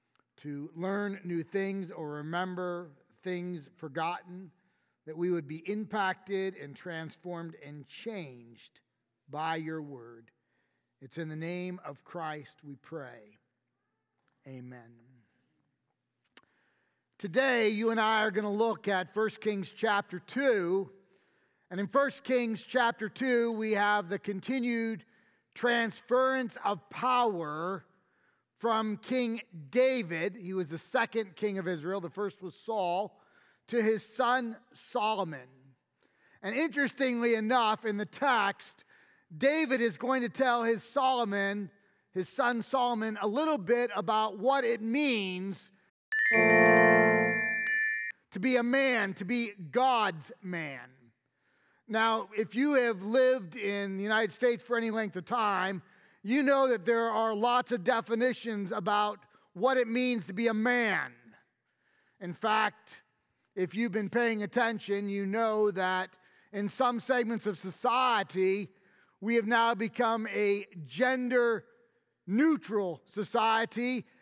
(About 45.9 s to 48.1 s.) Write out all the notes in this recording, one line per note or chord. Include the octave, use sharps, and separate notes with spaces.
A6
A#6
C7
A#2 F3 A3 D7
A#6
A6
A#6
A6
A6